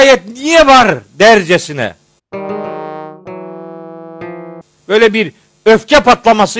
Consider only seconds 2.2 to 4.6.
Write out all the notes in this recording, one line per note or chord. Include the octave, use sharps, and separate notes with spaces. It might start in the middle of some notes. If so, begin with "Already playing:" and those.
D#3 G3
G#3
F#3
E3 F#3
F3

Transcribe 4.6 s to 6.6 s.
Böyle bir öfke patlaması